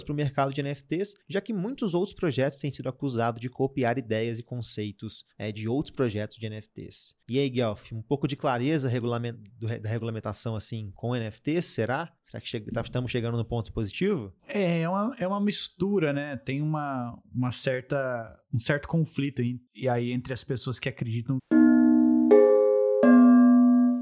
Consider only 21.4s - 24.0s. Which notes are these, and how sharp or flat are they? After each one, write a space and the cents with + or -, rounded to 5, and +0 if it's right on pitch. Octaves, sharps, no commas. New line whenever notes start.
B3 +0 D#4 +0
G#4 +0 C5 +0
B3 +0 D5 -15